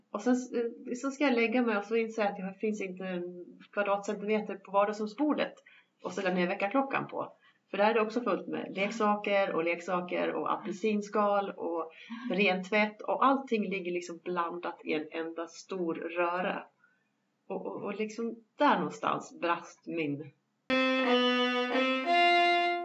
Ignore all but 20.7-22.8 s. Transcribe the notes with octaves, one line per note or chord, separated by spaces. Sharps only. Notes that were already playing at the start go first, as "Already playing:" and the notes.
Already playing: C4
B3
C4
F4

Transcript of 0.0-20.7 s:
Och sen eh, så ska jag lägga mig och så inser jag att det finns inte en kvadratcentimeter på vardagsrumsbordet och ställa ner väckarklockan på. För där är det också fullt med leksaker och leksaker och apelsinskal och rentvätt och allting ligger liksom blandat i en enda stor röra. Och, och, och liksom där någonstans brast min,